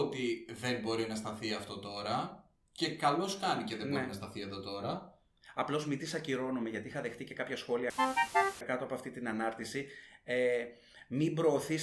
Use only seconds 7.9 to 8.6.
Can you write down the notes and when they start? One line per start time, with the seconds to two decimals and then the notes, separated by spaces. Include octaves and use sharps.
7.98 C4 A5 C6
8.16 G5 A#5
8.35 G4 F5 A5